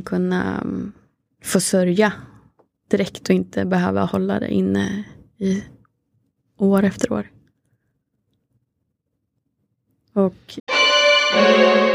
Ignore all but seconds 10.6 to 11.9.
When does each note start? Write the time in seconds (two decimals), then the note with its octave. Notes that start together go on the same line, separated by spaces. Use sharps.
10.71 D5 C6 F#6
11.33 G#3 A3 F#4 C5 C#5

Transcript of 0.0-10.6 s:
kunna ehm, få sörja direkt och inte behöva hålla det inne i år efter år. Och